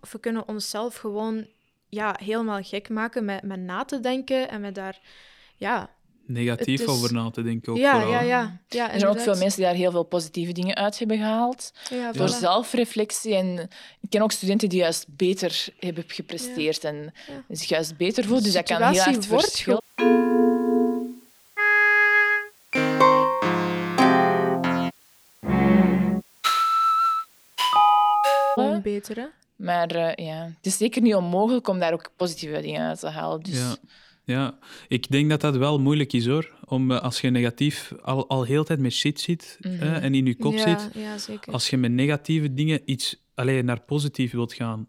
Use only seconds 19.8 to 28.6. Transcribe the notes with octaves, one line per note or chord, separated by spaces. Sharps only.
B3 C4 F4 G#4 A4 F5
G#4
D#3 C4 D7
C5 A#5 C6 C#6
G#2 F3
C3 F3 G#3 F#4 G4 G5
F2 F4
C#2 F#3
E6
B5
G#5 D#6
C#5